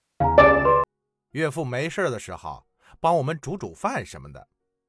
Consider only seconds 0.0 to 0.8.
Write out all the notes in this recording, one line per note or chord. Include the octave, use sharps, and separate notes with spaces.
E2 C#3 F5 G#5 A#5
C#2 C#3 D5 G#5 A6 E7
B4 C6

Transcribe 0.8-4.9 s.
岳父没事的时候帮我们煮煮饭什么的。